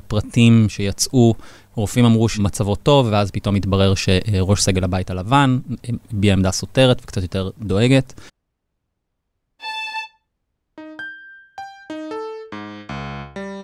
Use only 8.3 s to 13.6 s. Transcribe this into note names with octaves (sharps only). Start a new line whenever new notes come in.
A5
D#4
G6
G5
D#4
A4
G#2
C#2
G3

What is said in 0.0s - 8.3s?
פרטים שיצאו. רופאים אמרו שמצבו טוב, ואז פתאום התברר שראש סגל הבית הלבן הביע עמדה סותרת וקצת יותר דואגת,